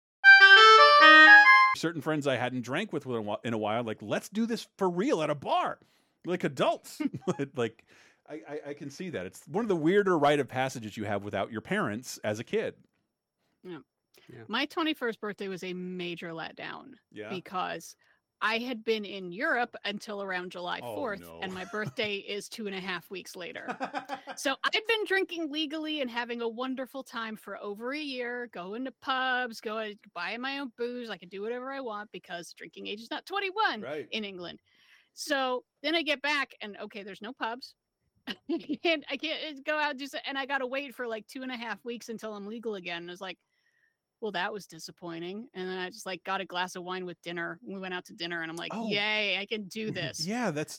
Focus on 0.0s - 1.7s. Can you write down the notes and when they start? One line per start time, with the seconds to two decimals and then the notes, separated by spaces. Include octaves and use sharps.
0.24 G5
0.41 G4
0.57 A4
0.79 D5
1.01 D#4
1.27 G#5
1.45 C6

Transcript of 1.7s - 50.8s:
certain friends i hadn't drank with in a whi- in a while like let's do this for real at a bar like adults like I, I i can see that it's one of the weirder rite of passages you have without your parents as a kid Yeah. My 21st birthday was a major letdown. Yeah? Because I had been in Europe until around July Oh, 4th, no. and my birthday is two and a half weeks later. so I'd been drinking legally and having a wonderful time for over a year, going to pubs, going buying my own booze. I could do whatever I want because drinking age is not 21 Right. in England. So then I get back, and okay, there's no pubs. and I can't go out and do so, and I got to wait for like two and a half weeks until I'm legal again. And I was like, well, that was disappointing. And then I just like got a glass of wine with dinner. We went out to dinner, and I'm like, Oh. yay, I can do mm-hmm. this. yeah that's